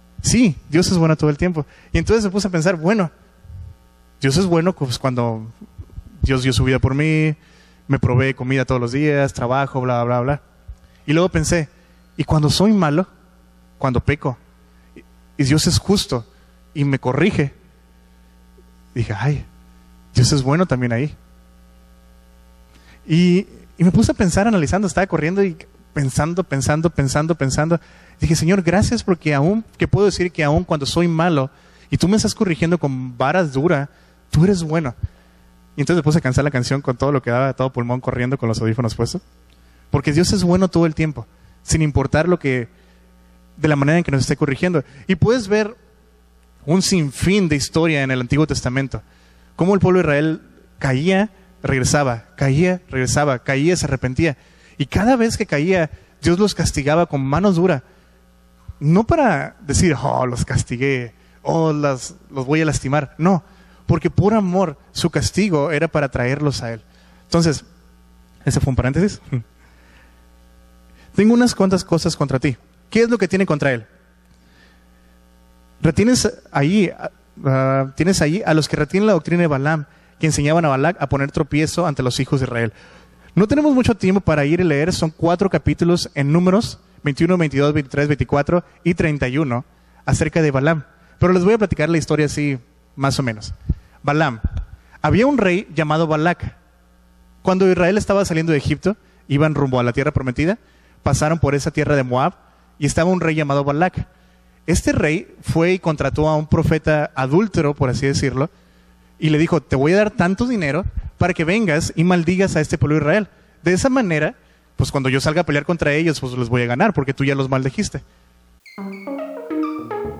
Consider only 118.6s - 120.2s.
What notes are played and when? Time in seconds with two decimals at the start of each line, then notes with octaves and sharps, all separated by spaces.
118.66 C7
118.78 G3
118.92 C#7
119.07 C#4
119.18 D#5
119.37 A#4
119.50 D#4
119.63 D6
119.78 A#2
119.91 G#4
120.04 D2